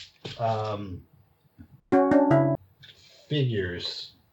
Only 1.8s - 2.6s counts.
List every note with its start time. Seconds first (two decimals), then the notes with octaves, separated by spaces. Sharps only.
1.92 C#4 F#4
2.11 C#4 D4
2.31 C#3 E4